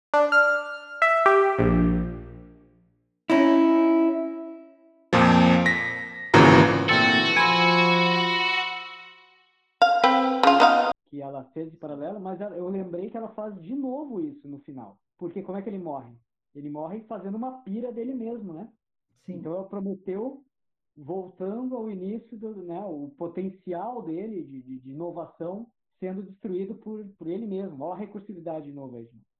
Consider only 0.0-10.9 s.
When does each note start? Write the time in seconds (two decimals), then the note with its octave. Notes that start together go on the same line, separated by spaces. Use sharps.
0.14 D4
0.32 F6
1.02 E5
1.26 G4
1.59 A#1
3.30 C#4 D#4 E4
5.13 F2 A#2 F3
5.66 A#6 B6
6.34 G#1 A#2 C#3 E3 F#4 A#5
6.89 A#2 D3 E3 A3 C4 F#4 A4
7.36 F3 G#5 B5 C6 E6
9.82 F5
10.04 C4 B4 G5
10.43 C#3 F4
10.60 B3 D#4 F5